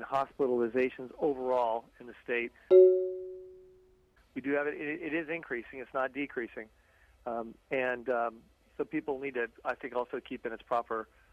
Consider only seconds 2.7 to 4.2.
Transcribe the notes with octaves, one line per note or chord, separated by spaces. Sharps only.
F#4 C#5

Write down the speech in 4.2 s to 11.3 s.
We do have it, it, it is increasing, it's not decreasing. Um, and um, so people need to, I think, also keep in its proper